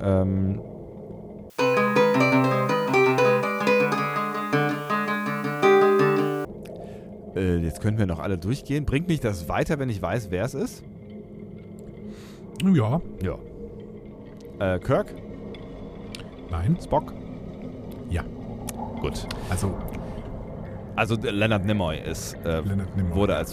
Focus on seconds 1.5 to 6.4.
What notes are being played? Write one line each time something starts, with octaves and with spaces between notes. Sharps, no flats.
C3 B4
G#3
D#3 B4
C3
D5
C3
C5
G#3
D#3 B4
C3
G4
C3
B4
G#3
G#3 D5
G#3
B4
D3
G#4
D3
G#3
G#3
D3
D3
G#3
G#3
D3
D3
G#3 G4
G#3
D3
D3